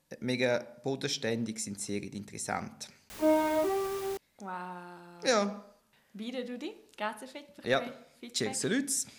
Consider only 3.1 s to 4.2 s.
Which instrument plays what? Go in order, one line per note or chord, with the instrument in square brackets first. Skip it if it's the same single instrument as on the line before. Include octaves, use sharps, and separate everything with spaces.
[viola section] D#4
G4